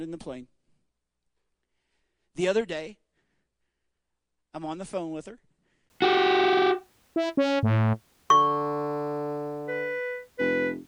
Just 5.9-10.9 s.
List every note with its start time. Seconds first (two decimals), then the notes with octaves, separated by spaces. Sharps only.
6.02 F#4 G4
7.16 E4
7.37 C#4
7.63 A2
8.30 D3 C#6
9.68 B4
10.39 F1 B4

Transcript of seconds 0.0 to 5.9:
in the plane. The other day, I'm on the phone with her,